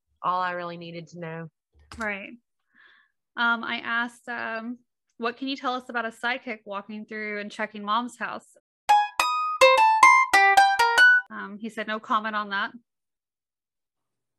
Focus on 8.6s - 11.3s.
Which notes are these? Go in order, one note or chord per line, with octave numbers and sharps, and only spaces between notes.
G#5
D#6
C5
A5
C6
G4
G5
A#4
F#6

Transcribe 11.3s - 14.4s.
Um, he said, no comment on that.